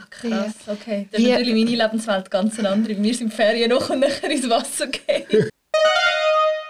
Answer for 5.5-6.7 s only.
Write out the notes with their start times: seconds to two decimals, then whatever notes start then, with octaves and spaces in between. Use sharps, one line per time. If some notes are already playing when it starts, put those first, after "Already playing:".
5.74 D#5
5.85 F#5
5.95 F5
6.06 D#5